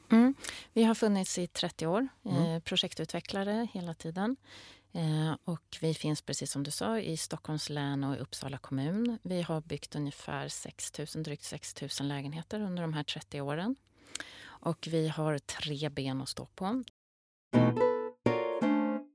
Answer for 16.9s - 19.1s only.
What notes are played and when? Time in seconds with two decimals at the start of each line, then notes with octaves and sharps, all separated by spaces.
17.53 D#2 B2 E3 A3 D#4
17.76 A4 B4
18.26 F4 F#4 A4 A#4 C#5 D5
18.61 A3 C#4 D4 C5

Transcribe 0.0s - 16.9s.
Mm. Vi har funnits i 30 år, eh, mm. projektutvecklare hela tiden. Eh, och vi finns precis som du sa i Stockholms län och i Uppsala kommun. Vi har byggt ungefär 6 000, drygt 6 000 lägenheter under de här 30 åren. Och vi har tre ben att stå på.